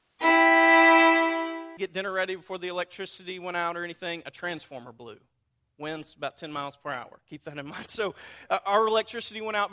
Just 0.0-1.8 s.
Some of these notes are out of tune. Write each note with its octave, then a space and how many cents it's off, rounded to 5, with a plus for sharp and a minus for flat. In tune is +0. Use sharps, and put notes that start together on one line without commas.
E4 +0 G4 +0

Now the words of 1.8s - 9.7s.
get dinner ready before the electricity went out or anything, a transformer blew. Winds about 10 miles per hour. Keep that in mind. So, uh, our electricity went out